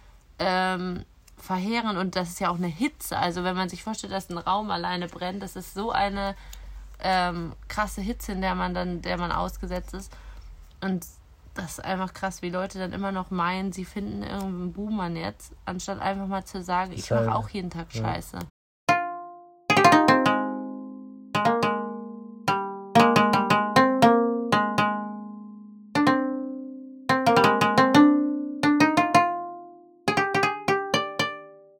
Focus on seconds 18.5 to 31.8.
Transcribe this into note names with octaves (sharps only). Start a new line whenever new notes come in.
F4
G#4
G4
F4
D#4
C4
G#3
G#3
A#3
G#3
G3
G#3 A#3
G#3
G3
G#3
C4
A#3
G#3
G#3
D4
C4
C4
A#3
G3
G#3
G#3
C4
D4
D4
D#4
F4
F4
G#4
G4
G4
G#4
G4
D5
D5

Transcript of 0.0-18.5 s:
ähm, verheerend und das ist ja auch eine Hitze. Also wenn man sich vorstellt, dass ein Raum alleine brennt, das ist so eine ähm, krasse Hitze, in der man dann, der man ausgesetzt ist. Und das ist einfach krass, wie Leute dann immer noch meinen, sie finden irgendeinen Buhmann jetzt, anstatt einfach mal zu sagen, ich mache halt, auch jeden Tag Scheiße.